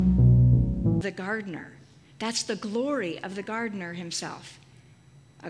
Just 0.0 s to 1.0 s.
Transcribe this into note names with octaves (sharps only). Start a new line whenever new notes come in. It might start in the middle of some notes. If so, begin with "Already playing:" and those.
Already playing: C2 F#3
B2
A1
A2 E3